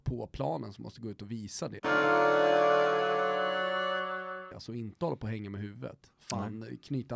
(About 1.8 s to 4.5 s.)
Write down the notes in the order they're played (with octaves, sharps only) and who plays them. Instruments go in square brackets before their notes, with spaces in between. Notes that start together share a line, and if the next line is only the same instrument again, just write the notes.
[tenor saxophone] D3 [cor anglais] F#3 [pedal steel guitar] D#4 F4 F5 [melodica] C#5 D5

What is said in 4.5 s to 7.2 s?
alltså inte hålla på och hänga med huvudet. Fan, Nej. knyta